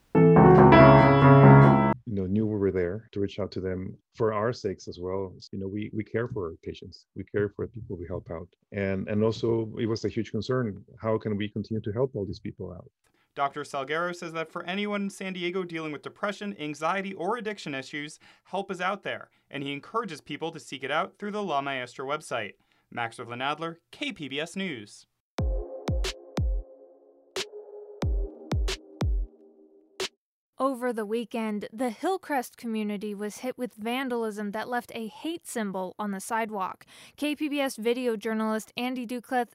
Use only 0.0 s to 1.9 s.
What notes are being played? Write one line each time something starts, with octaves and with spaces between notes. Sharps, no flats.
E3 A4
C#2
F#4
C#2
E4
C#3
C#3
C#3
C#2
C#2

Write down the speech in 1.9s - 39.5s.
you know, knew we were there to reach out to them for our sakes as well. You know, we, we care for our patients. We care for the people we help out. And and also it was a huge concern. How can we continue to help all these people out? Dr. Salguero says that for anyone in San Diego dealing with depression, anxiety, or addiction issues, help is out there, and he encourages people to seek it out through the La Maestra website. Max Rivlin Nadler, KPBS News. Over the weekend, the Hillcrest community was hit with vandalism that left a hate symbol on the sidewalk. KPBS video journalist Andi Dukleth